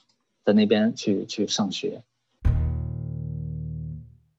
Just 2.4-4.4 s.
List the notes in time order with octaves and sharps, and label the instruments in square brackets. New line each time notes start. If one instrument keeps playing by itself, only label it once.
[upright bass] D#2 A#2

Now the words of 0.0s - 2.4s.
在那边去去上学。